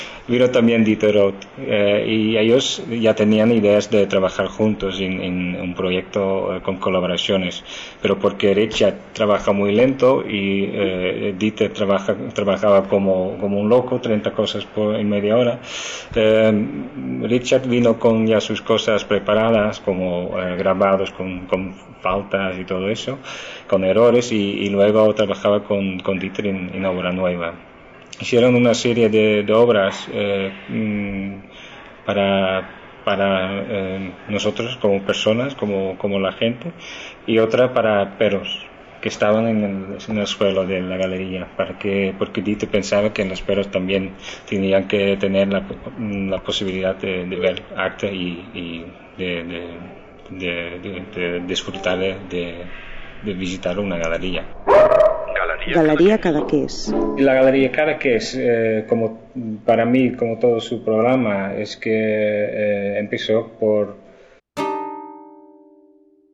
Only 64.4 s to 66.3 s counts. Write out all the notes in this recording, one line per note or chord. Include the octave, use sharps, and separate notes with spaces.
D4 D#4 G4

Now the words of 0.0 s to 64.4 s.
vino también Dieter Roth eh, y ellos ya tenían ideas de trabajar juntos en, un proyecto eh, con colaboraciones, pero porque Richard trabaja muy lento y eh, Dieter trabaja, trabajaba como, como un loco, 30 cosas por, en media hora, eh, Richard vino con ya sus cosas preparadas, como eh, grabados con, con faltas y todo eso, con errores, y, y luego trabajaba con, con Dieter en, en obra nueva hicieron una serie de, de obras eh, mm, para, para eh, nosotros como personas, como, como la gente, y otra para perros que estaban en el, en el suelo de la galería, para que, porque Dieter pensaba que los perros también tenían que tener la, la posibilidad de, ver arte y, y de, de, disfrutar de visitar una galería. Galería Cadaqués. La Galería Cadaqués, eh, como para mí, como todo su programa, es que eh, empezó por,